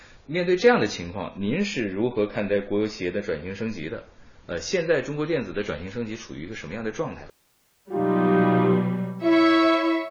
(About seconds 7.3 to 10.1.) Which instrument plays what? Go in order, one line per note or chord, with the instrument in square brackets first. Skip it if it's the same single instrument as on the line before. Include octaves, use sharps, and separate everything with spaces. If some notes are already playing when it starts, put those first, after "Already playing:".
[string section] B2 F#3 G3 [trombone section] D#4 F4 G4
[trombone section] E4 [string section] C#5 E5 C#6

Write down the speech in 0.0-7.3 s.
面对这样的情况，您是如何看待国有企业的转型升级的？呃，现在中国电子的转型升级处于一个什么样的状态？